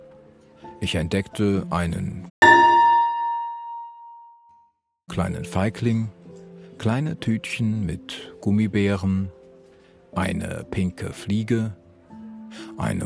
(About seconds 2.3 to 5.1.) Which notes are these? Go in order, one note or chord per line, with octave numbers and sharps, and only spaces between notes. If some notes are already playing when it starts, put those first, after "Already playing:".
A#5 A6